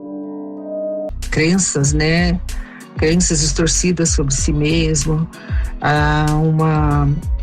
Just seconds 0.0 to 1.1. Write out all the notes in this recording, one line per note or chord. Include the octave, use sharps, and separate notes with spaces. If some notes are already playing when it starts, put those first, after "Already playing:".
Already playing: G2 D3 G3
C3
D#4
D3